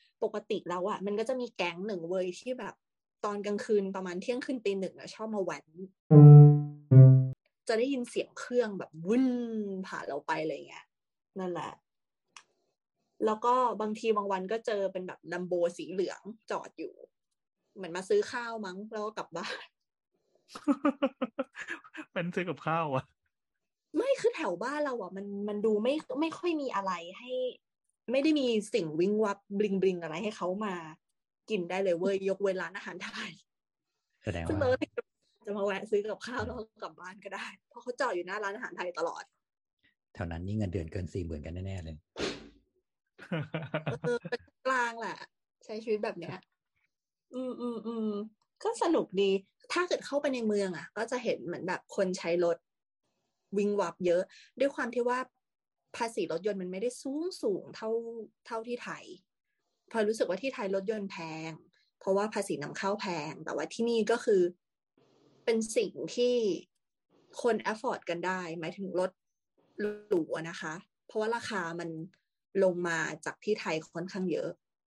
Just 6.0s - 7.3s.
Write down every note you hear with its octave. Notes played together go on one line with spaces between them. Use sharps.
D#3
D3
C3